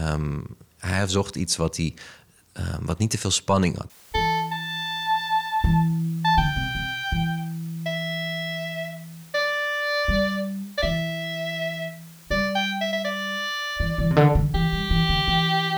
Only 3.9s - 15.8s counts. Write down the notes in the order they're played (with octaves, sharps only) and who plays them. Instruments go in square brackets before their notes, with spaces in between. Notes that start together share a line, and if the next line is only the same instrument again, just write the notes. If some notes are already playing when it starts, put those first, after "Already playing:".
[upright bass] E3 [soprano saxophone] A4
[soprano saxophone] A5
[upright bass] E3
[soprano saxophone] A5
[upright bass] D3 [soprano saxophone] G5
[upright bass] C3
C3
E3
[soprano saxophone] E5
D5
[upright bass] G3
[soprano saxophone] D5
[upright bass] E3 [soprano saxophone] E5
[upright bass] G3 [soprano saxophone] D5
[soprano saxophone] G5
E5
E5
D5
[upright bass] E3
E3
C3
D3
D3
[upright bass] E3 [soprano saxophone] G4
[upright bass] G3
E3
D3
E3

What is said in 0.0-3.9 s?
um, hij zocht iets wat, hij, wat niet te veel spanning had.